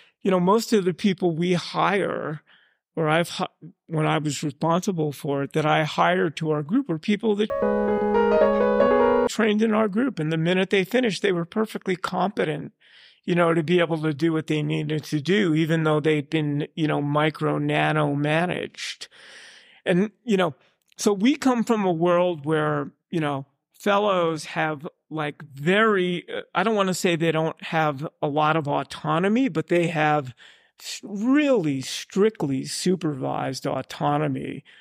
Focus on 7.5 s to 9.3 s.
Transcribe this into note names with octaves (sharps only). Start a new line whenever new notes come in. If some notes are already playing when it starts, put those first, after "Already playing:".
Already playing: C#5 D#5
G#3 B4
G#4
G#3
A#4
D#5
G#3 C#5
B4
B3 C#5
G#4
A#4